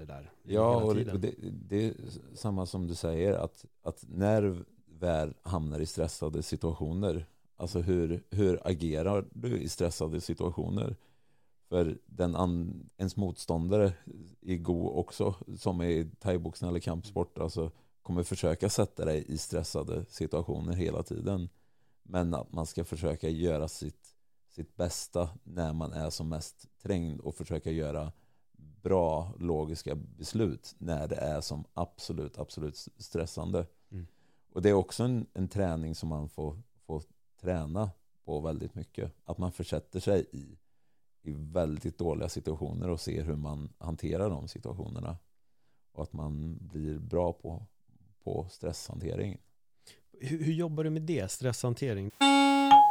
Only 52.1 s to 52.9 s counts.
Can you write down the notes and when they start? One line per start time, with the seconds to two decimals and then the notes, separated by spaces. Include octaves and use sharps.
52.21 C#4
52.71 G#5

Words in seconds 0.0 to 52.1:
där. Ja, och det, det, det är samma som du säger, att, att när väl hamnar i stressade situationer, alltså hur, hur agerar du i stressade situationer? För den an, ens motståndare i Go också, som i thaiboxning eller kampsport, alltså kommer försöka sätta dig i stressade situationer hela tiden. Men att man ska försöka göra sitt, sitt bästa när man är som mest trängd och försöka göra bra logiska beslut när det är som absolut, absolut stressande. Mm. Och det är också en, en träning som man får, får träna på väldigt mycket. Att man försätter sig i, i väldigt dåliga situationer och ser hur man hanterar de situationerna. Och att man blir bra på, på stresshantering. Hur, hur, jobbar du med det, stresshantering?